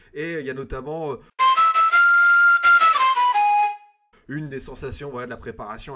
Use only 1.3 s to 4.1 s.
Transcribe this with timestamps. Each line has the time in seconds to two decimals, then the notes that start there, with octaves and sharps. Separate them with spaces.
1.40 C6
1.56 E6
1.75 E6
1.92 F6
2.63 F6
2.80 E6
2.94 D6
2.99 C6
3.16 B5
3.34 G#5